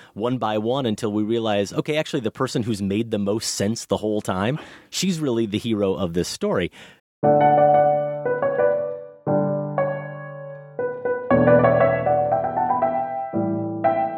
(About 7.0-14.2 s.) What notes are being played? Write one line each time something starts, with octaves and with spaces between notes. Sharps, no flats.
D3 A3 D4 D5 F#5
F#5 A5
D5 F#5
D5 F#5
B4
C#5
B4 D5
D3 G3 D4
C#5
B4
B4
E2 B2 A3 D4 C#5
B4 D5
D5
C#5 E5
C#5 E5
D5 F#5
E5 G5
E5 G5
F#5 A5
G5 B5
E5 G5
A2 E3 G3
E5 G5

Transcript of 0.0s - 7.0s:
one by one until we realize, okay, actually, the person who's made the most sense the whole time, she's really the hero of this story.